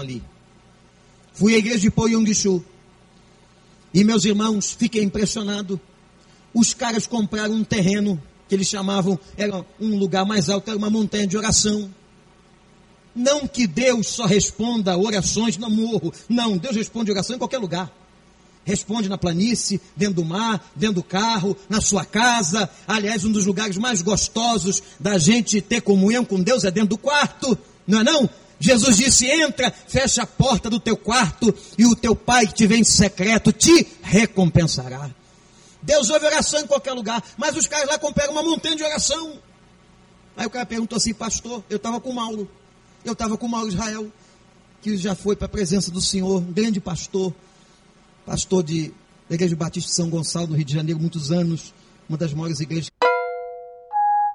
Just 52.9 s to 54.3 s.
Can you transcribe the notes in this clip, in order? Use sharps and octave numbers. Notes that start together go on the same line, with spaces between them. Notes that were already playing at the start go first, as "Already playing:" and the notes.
B4 F5
G#5